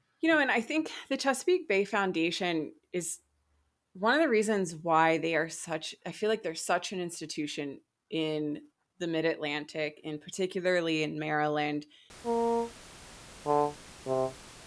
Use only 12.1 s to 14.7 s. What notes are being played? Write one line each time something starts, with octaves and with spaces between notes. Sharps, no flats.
A#3
D3
C3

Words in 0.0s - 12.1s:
You know and i think the chesapeake bay foundation is one of the reasons why they are such i feel like they're such an institution in the mid-atlantic and particularly in maryland